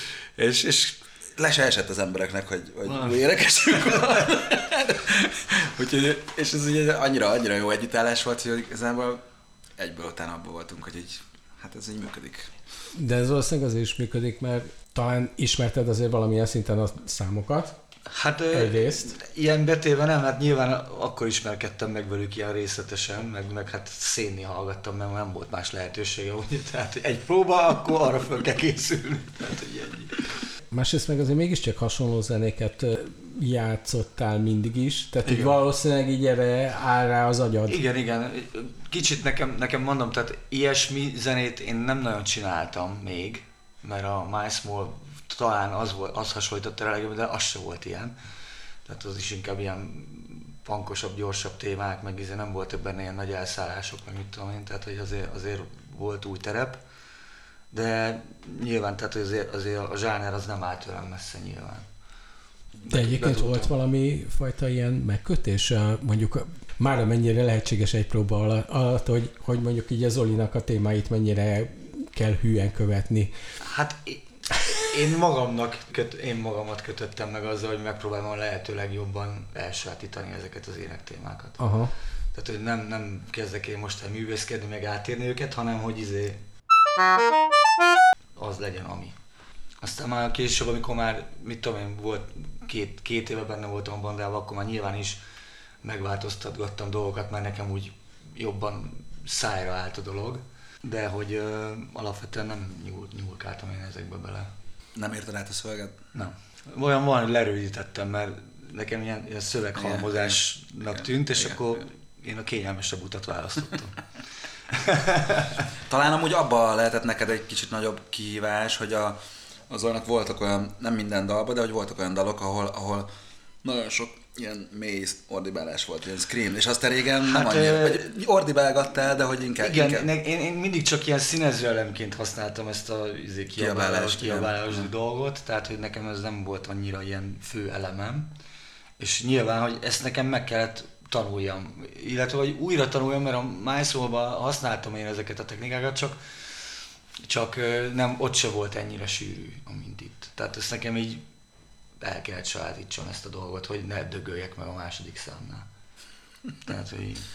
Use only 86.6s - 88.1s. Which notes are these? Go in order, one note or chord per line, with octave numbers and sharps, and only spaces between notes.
E6
D5
F#3
A#3
D#4
D5
A5
F4
F#5